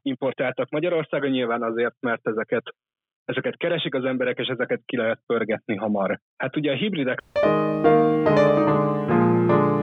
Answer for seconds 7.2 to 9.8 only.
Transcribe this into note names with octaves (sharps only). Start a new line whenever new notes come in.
D5
D#3 G#3 D#5
D#3 A#3 F5
D3 G#3 D#5
D5
D5
D#4
D3 G#3 D4
A#2 F3 G#3
D3 G#3 D4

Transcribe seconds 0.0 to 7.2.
importáltak Magyarországon, nyilván azért, mert ezeket ezeket keresik az emberek, és ezeket ki lehet pörgetni hamar. Hát ugye a hibridek